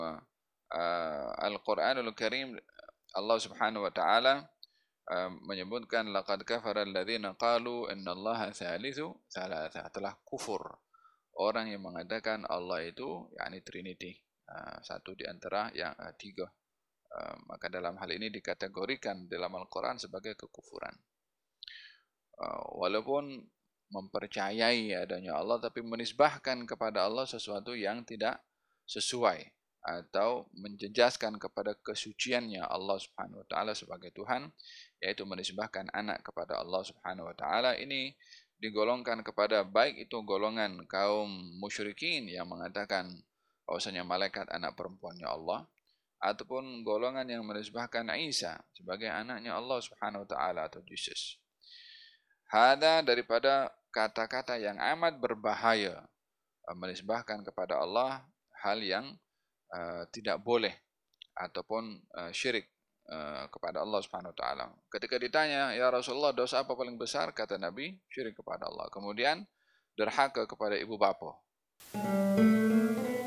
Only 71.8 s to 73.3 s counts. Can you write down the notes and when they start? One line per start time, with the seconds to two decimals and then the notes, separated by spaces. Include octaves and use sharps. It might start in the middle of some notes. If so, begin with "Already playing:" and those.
71.94 G#3
72.04 G3
72.37 A3
72.70 A#3
72.97 C4
73.04 B3